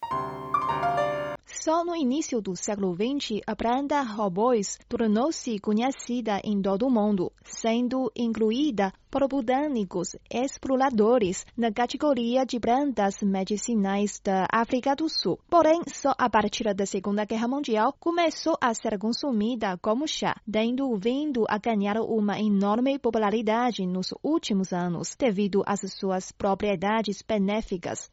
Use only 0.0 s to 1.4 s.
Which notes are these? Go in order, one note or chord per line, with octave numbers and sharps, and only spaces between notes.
A#5
D2 C3 G3 C6
D6
C6
D2 C3 G3 A#5
F5
D5